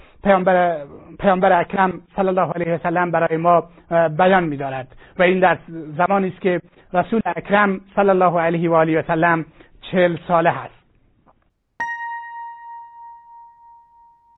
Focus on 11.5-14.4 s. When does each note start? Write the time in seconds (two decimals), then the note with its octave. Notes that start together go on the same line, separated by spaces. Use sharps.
11.80 A#5 A#6